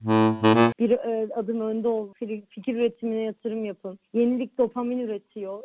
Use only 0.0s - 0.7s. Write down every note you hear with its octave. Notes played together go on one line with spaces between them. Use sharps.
A2
A2
A#2